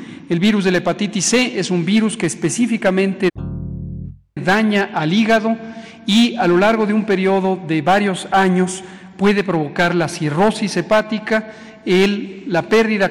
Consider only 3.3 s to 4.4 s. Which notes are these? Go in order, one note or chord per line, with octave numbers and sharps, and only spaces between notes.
G#1 F#2 C#3 F3 G#3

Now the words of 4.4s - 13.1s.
daña al hígado y a lo largo de un periodo de varios años puede provocar la cirrosis hepática la pérdida